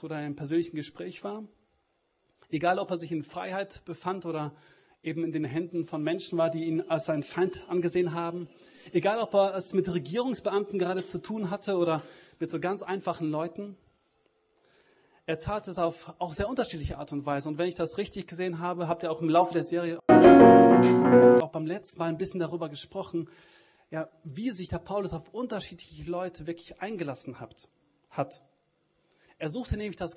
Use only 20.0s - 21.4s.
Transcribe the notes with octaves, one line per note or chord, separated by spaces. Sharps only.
A#2 F#3 D#4 F#4
C#4 F4
A#2 F#3 A#3 C#4
B2 F#3
B2 F#3
B3
B3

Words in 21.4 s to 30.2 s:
auch beim letzten Mal ein bisschen darüber gesprochen, ja, wie sich der Paulus auf unterschiedliche Leute wirklich eingelassen hat. hat. Er suchte nämlich das